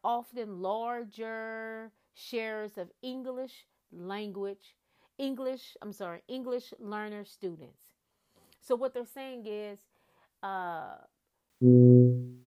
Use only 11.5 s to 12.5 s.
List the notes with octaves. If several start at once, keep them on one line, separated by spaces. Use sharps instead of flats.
B2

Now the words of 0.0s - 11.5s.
often larger shares of English language, English, I'm sorry, English learner students. So, what they're saying is, uh,